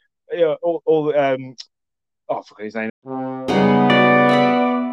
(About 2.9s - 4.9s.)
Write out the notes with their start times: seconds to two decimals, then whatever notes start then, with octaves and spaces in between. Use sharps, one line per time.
3.06 C3
3.48 C#3 G3 G#3 B3 D#4 F#5
3.90 F#4 D5
4.29 E5 F#5 B5